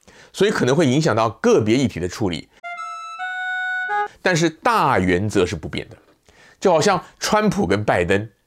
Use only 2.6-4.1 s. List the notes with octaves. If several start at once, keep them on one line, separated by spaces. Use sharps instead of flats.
F5
E6
F#5
G#4